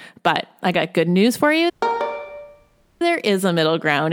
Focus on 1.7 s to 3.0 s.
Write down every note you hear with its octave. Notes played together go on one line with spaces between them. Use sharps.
A#4
D5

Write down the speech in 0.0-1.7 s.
But I got good news for you.